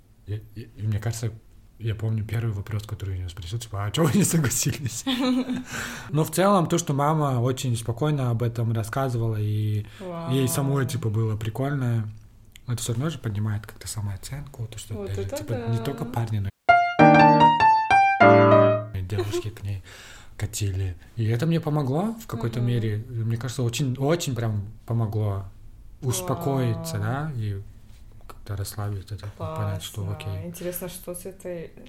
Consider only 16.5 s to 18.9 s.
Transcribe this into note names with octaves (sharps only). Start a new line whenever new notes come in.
F5
D#3 A#3 D4 G5
G5
A5
A#5
A5
G5
A2 G3 D4 F5
D#5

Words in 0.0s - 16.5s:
и, и- и мне кажется, я помню первый вопрос, который у нее спросил, типа, а чего вы не согласились? Но в целом то, что мама очень спокойно об этом рассказывала, и ей самой, типа, было прикольно, это все равно же поднимает как-то самооценку, то, что даже, типа, не только парни, но